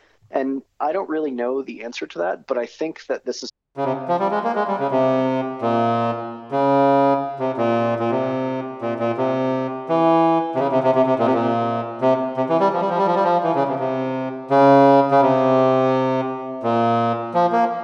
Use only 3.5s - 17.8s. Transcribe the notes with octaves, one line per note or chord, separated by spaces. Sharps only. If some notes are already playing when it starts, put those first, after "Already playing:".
C#3
C3
F3
G3
G#3
A#3
G#3
G3
C#3
C3
A#2
C#3
C3
A#2
A#2
C3
A#2
A#2
C3
E3
C3
C#3
C3
C3
C3
C3
A#2
C3
A#2
C3
C3
E3
G3
F3
G3
F3
G3
F3
G3
F3
E3
C#3
C3
C3
C#3
C#3
C3
A#2
F3
A#3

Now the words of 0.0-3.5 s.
And I don't really know the answer to that, but I think that this is